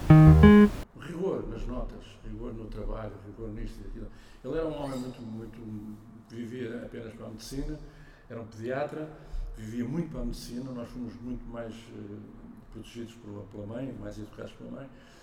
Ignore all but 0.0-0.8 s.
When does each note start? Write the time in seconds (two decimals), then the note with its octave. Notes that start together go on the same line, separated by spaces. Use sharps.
0.10 D#3
0.27 D#2
0.43 G#3